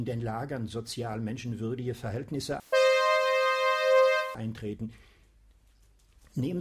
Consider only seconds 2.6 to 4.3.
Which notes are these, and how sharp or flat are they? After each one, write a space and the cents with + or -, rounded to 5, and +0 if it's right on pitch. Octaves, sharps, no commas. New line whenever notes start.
C5 +0 D#5 -10